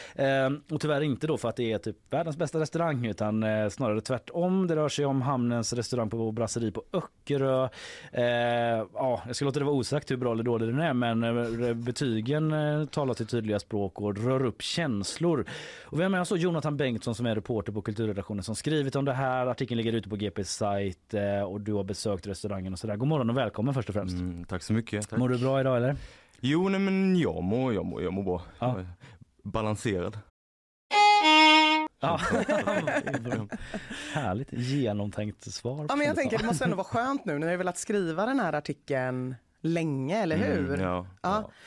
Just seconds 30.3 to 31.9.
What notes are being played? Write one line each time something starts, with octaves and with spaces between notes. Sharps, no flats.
G#4
D#4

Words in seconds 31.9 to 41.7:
Ja. Härligt genomtänkt svar. Ja, men jag tänker det måste ändå vara skönt nu. Ni har ju velat skriva den här artikeln länge, eller hur? Mm, ja, Ja,